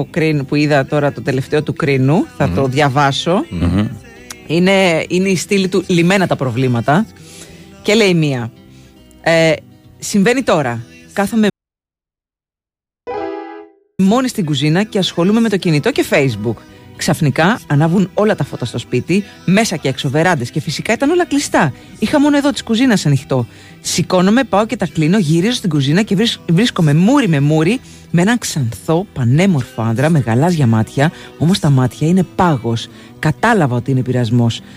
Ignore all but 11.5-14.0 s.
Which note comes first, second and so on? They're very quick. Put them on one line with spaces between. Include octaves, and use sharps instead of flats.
B4 G5 G#4 E4 G4